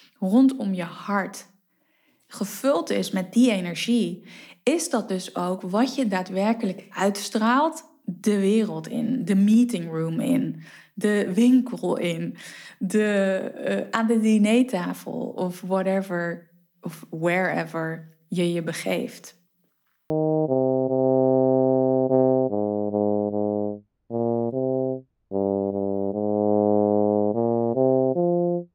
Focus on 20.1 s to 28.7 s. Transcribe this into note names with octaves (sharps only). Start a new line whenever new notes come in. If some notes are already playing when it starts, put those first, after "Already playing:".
Already playing: D#3
C3
C3
C3
G#2
G#2
G#2
A#2
C3
G2
G2
G#2
A#2
C3
F3